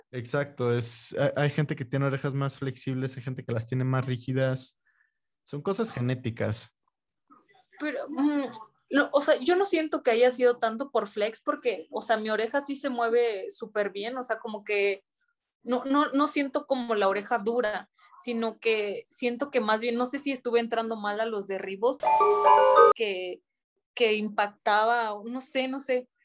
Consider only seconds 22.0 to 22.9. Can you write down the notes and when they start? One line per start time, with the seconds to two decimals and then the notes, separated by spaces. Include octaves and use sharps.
22.03 D#5 F#5 A5
22.20 G#4 A#5
22.44 D5 G5 A5 B5 C6
22.58 C5
22.76 G#4 A#4 C#5 D#6 E6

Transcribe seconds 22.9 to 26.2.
que, que impactaba, no sé, no sé,